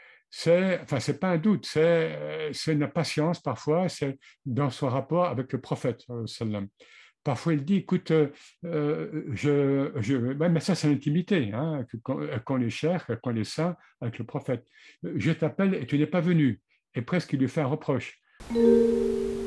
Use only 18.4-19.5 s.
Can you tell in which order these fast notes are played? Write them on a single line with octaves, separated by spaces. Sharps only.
A#3 A#4 A4 G4